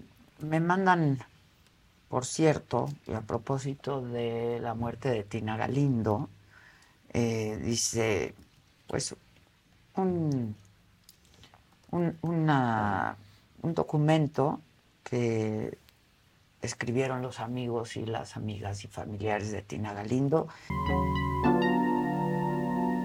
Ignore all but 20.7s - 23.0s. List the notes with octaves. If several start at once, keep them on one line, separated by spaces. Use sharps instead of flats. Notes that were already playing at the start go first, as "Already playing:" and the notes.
Already playing: D#2 C#3 F#3 B5 C6
D#2 C#3 F#3 B5
B5
D3 F#3 B3 D4 F4 A5
A#5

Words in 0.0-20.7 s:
me mandan, por cierto, y a propósito de la muerte de Tina Galindo, eh, dice, pues, un, un, una- un documento que escribieron los amigos y las amigas y familiares de Tina Galindo.